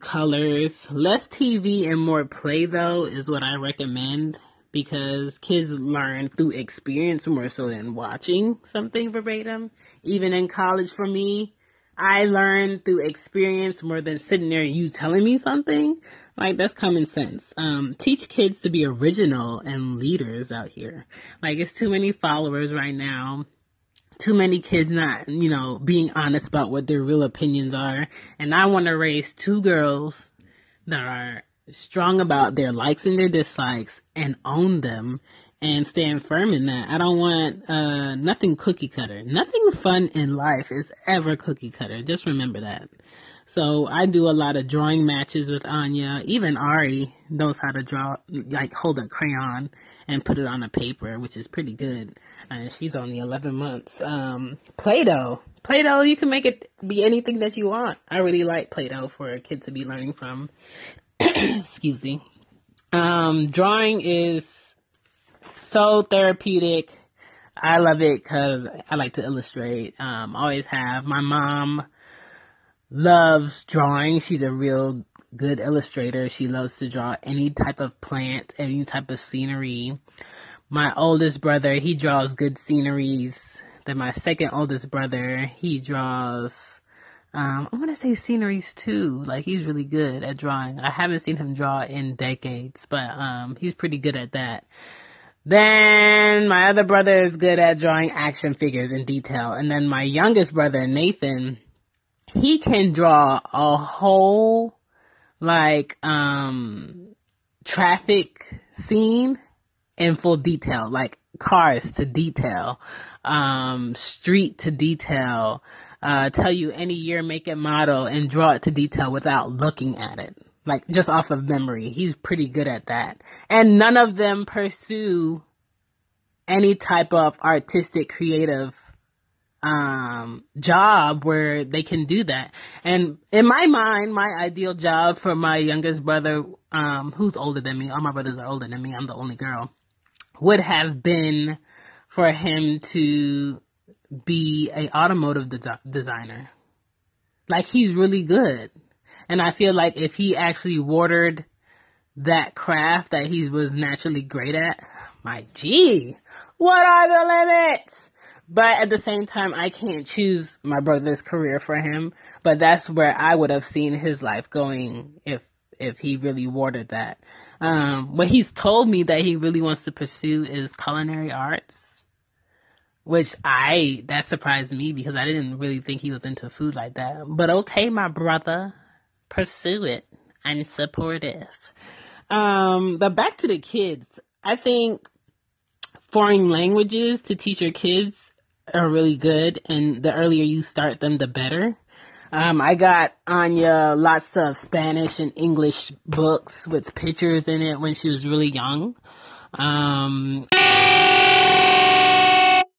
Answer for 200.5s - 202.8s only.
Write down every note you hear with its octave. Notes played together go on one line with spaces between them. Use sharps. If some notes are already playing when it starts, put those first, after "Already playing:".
F#4 G4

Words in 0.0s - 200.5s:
colors. Less TV and more play though is what I recommend because kids learn through experience more so than watching something verbatim. Even in college for me, I learned through experience more than sitting there and you telling me something. Like that's common sense. Um, teach kids to be original and leaders out here. Like it's too many followers right now. Too many kids not, you know, being honest about what their real opinions are. And I want to raise two girls that are strong about their likes and their dislikes and own them and stand firm in that. I don't want uh, nothing cookie cutter. Nothing fun in life is ever cookie cutter. Just remember that. So I do a lot of drawing matches with Anya. Even Ari knows how to draw, like hold a crayon and put it on a paper, which is pretty good. And she's only 11 months. Um, Play-Doh. Play-Doh, you can make it be anything that you want. I really like Play-Doh for a kid to be learning from. Excuse me. Um, drawing is so therapeutic. I love it because I like to illustrate. Um, always have. My mom loves drawing. She's a real good illustrator. She loves to draw any type of plant, any type of scenery. My oldest brother, he draws good sceneries. Then my second oldest brother, he draws um, I'm gonna say sceneries too. Like he's really good at drawing. I haven't seen him draw in decades, but um, he's pretty good at that. Then my other brother is good at drawing action figures in detail. And then my youngest brother, Nathan, he can draw a whole, like, um, traffic scene in full detail, like cars to detail, um, street to detail, uh, tell you any year, make and model and draw it to detail without looking at it like just off of memory. He's pretty good at that. And none of them pursue any type of artistic creative um job where they can do that. And in my mind, my ideal job for my youngest brother um who's older than me, all my brothers are older than me, I'm the only girl, would have been for him to be a automotive de- designer. Like he's really good and I feel like if he actually watered that craft that he was naturally great at, my gee, what are the limits? But at the same time, I can't choose my brother's career for him. But that's where I would have seen his life going if if he really watered that. Um, what he's told me that he really wants to pursue is culinary arts, which I that surprised me because I didn't really think he was into food like that. But okay, my brother, pursue it. I'm supportive. Um, but back to the kids. I think foreign languages to teach your kids are really good, and the earlier you start them, the better. Um, I got Anya lots of Spanish and English books with pictures in it when she was really young. Um,